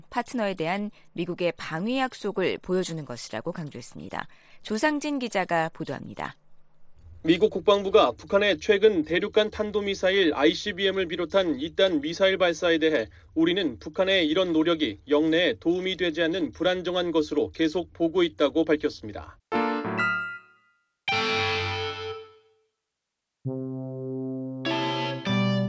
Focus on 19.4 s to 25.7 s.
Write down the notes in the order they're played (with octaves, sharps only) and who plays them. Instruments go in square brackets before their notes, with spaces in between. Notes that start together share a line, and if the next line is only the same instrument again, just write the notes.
[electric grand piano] A#3 D4 F4 A4
A2 F#3
D#6 F6 B6 E7
[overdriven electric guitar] A4 G5
[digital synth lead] C3
[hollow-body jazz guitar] E4 [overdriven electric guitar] C#5 A5
[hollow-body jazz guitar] B2 G3 [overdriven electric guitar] D5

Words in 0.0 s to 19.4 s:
파트너에 대한 미국의 방위 약속을 보여주는 것이라고 강조했습니다. 조상진 기자가 보도합니다. 미국 국방부가 북한의 최근 대륙간 탄도미사일 ICBM을 비롯한 이딴 미사일 발사에 대해 우리는 북한의 이런 노력이 영내에 도움이 되지 않는 불안정한 것으로 계속 보고 있다고 밝혔습니다.